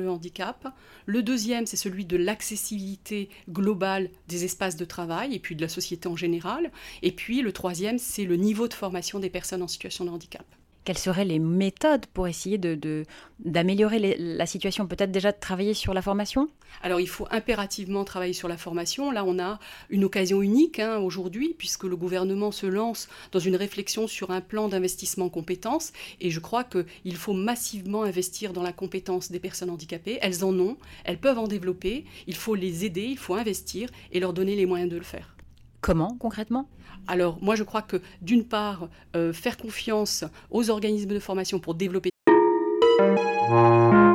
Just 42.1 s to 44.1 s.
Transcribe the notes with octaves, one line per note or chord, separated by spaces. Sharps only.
E4 F4 G#4
A#4 B5
G3
G#5
A#2
G#3 F4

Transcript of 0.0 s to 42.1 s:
le handicap. Le deuxième, c'est celui de l'accessibilité globale des espaces de travail et puis de la société en général. Et puis le troisième, c'est le niveau de formation des personnes en situation de handicap quelles seraient les méthodes pour essayer d'améliorer de, la situation? Peut-être déjà de travailler sur la formation? Alors il faut impérativement travailler sur la formation. Là on a une occasion unique hein, aujourd'hui puisque le gouvernement se lance dans une réflexion sur un plan d'investissement compétences et je crois qu'il faut massivement investir dans la compétence des personnes handicapées. Elles en ont, elles peuvent en développer, il faut les aider, il faut investir et leur donner les moyens de le faire. Comment concrètement? Alors moi je crois que d'une part euh, faire confiance aux organismes de formation pour développer